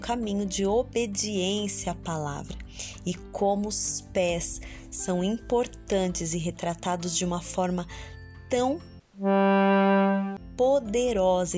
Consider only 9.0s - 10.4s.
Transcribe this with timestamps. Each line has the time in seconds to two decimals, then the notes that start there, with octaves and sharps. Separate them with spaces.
9.16 G3